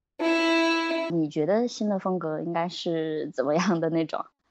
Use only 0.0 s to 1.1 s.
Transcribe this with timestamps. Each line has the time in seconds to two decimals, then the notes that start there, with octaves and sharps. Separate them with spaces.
0.21 E4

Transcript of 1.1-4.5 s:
你觉得新的风格应该是怎么样的那种？